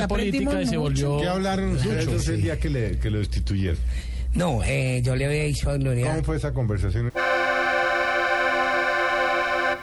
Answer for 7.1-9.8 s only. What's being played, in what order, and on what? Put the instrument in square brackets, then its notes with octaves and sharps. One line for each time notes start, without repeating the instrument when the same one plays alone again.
[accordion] C4 F4 C5 D5 F#5 G5